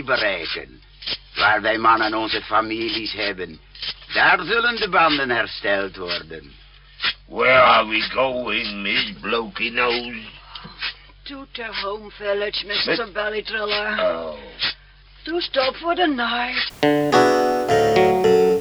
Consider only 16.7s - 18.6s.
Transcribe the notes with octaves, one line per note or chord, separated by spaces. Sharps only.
D3
B3 D4 E4 F#4 G#4
D2 A2 D#4 F5
F#3
F#2 A4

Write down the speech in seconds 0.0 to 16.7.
bereiken. Waar wij mannen onze families hebben. Daar zullen de banden hersteld worden. Where are we going, Miss Blokey Nose? To the home village, Mr. Belly Triller. Oh, To stop for the night,